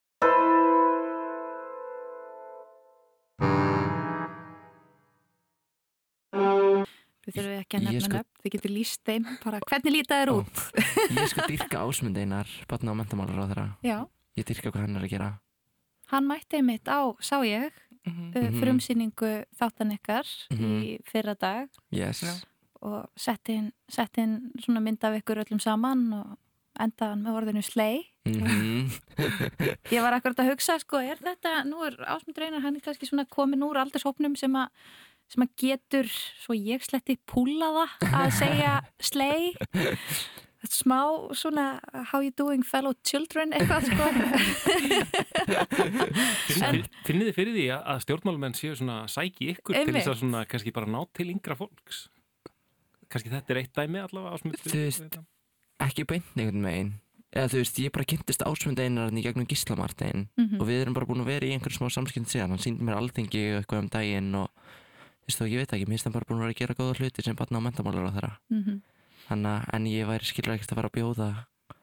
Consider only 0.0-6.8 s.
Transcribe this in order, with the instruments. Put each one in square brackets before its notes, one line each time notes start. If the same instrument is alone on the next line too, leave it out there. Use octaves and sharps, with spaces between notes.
[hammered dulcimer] E4 A4 B4 C5
[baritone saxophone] G2 [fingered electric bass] A#2 C#3 F3 [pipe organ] E3 D#4 G#4
[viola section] G3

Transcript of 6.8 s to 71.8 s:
Við þurfum ekki að Ég nefna sko- nöfn, þið getur líst þeim bara hvernig líta þér út? Ég sko dyrka ásmund einar, batna á mentamálar á þeirra. Já. Ég dyrka hvað hann er að gera. Hann mætti einmitt á, sá ég, uh, Mhm. frumsýningu þáttan ykkar í Mhm. fyrra dag Yes. Já. og sett inn, sett inn svona mynd af ykkur öllum saman og endaðan með orðinu slei. Mhm. Ég var akkurat að hugsa, sko, er þetta, nú er Ásmund Reynar, hann er kannski svona komin úr aldurshópnum sem að sem að getur, svo ég sletti púlaða að segja slei smá svona how you doing fellow children eitthvað sko Finn, finnið þið fyrir því að- stjórnmálumenn séu svona sæki ykkur til Einmitt. þess að svona kannski bara ná til yngra fólks? Kannski þetta er eitt dæmi allavega ásmund. Þú veist, ekki beint einhvern veginn. Eða þú veist, ég bara kynntist ásmund einar í gegnum Gíslamartin Mhm. og við erum bara búin að vera í einhverjum smá samskipt síðan. Hann síndi mér alþingi og eitthvað um daginn og veist þú, ég veit ekki, mér finnst hann bara búin að vera að gera góða hluti sem batna á mentamálar á þeirra. Mhm. Þannig að, en ég væri skilur ekkert að fara að bjóða